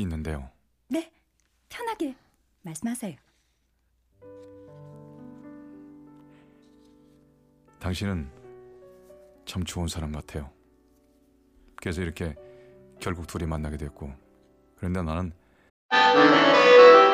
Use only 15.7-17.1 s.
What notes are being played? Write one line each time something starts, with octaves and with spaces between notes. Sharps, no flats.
B3 G5 A5
D3 D#3
E3 C#4 D4
B3 B4 C#5
E4 F#4 E6
G4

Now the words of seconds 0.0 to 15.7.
있는데요. 네, 편하게 말씀하세요. 당신은 참 좋은 사람 같아요. 그래서 이렇게 결국 둘이 만나게 됐고 그런데 나는